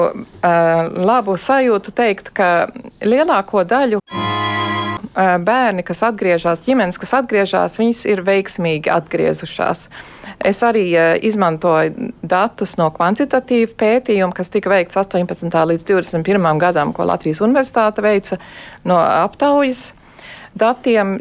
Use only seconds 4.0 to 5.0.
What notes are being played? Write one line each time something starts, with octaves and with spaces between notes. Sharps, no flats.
G#2 F4 B5 G#6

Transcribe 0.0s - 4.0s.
uh, labu sajūtu teikt, ka lielāko daļu